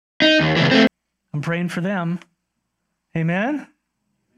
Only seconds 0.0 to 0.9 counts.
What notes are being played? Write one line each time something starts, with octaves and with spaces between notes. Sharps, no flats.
D#4
D#2
C#2 E3
A3 C4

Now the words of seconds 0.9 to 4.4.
I'm praying for them. Amen.